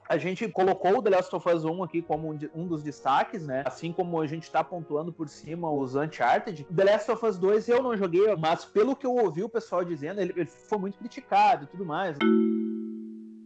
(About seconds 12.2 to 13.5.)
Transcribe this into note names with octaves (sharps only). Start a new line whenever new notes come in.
A3 E4 F#4